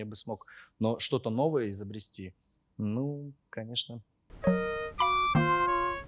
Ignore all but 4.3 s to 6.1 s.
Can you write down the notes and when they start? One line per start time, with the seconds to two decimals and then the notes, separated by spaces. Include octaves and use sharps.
4.44 F#3 A#4 C#5 D#5
4.99 F#4 F5 B5 D6 B6
5.35 D#3 A#3 F4 C5
5.68 C#5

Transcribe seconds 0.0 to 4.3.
я бы смог, но что-то новое изобрести, ну, конечно,